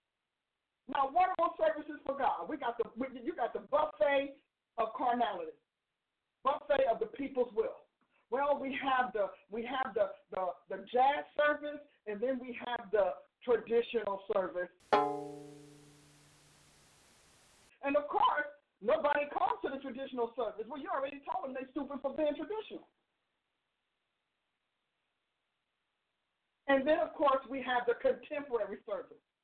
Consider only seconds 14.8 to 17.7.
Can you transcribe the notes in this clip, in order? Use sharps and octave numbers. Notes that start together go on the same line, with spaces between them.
D3 G#4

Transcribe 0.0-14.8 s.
Now, what are those services for God? We got the you got the buffet of carnality, buffet of the people's will. Well, we have the we have the the, the jazz service, and then we have the traditional service.